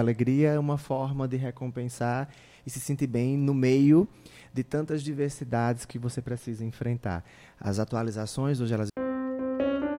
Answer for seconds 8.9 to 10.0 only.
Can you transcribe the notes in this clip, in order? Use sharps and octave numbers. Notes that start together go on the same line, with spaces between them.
C4
C4
C#4
D4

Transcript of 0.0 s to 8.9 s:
alegria uma forma de recompensar e se sentir bem no meio de tantas diversidades que você precisa enfrentar. As atualizações hoje elas